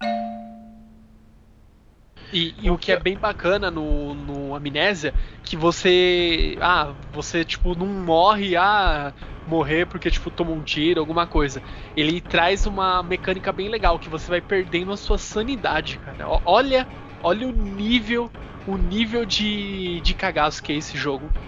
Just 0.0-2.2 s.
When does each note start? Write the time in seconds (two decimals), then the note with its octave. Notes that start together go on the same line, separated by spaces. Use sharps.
0.01 A3 D5 F5